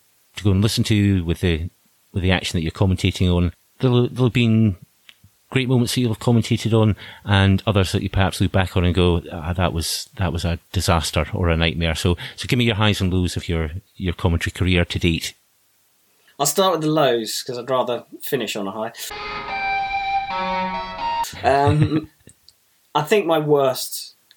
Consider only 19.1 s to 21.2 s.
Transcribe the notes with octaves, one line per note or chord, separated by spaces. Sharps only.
D#2 G#4
A2 G5
F#3
E5
C#4 A#5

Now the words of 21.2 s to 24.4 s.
Um, I think my worst